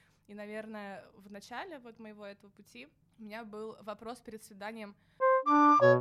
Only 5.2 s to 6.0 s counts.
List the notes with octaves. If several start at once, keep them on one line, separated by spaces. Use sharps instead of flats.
C5
D4 D6
B2 C#5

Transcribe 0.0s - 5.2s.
и, наверное, в начале вот моего этого пути у меня был вопрос перед свиданием,